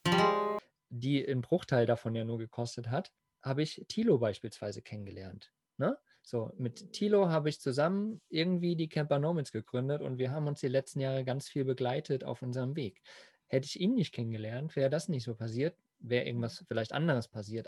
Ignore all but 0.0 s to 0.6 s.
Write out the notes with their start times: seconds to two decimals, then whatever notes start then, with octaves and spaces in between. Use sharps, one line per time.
0.05 F3
0.12 G3
0.18 G#3